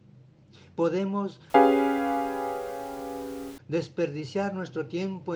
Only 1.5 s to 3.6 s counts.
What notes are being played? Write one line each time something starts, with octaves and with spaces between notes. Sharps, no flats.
C#4 G4 G#4 B4 F5 G#5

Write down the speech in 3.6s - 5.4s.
desperdiciar nuestro tiempo